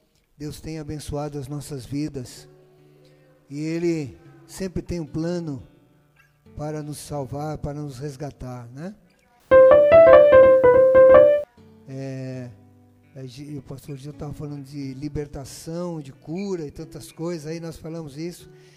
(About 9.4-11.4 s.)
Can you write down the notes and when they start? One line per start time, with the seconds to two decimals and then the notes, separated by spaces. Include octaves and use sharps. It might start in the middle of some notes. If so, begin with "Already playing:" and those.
9.51 C5
9.71 D5
9.92 E5
10.07 C5
10.13 D5
10.32 C5
10.43 C5
10.64 B4
10.74 C5
10.95 C5
11.09 C5
11.14 D5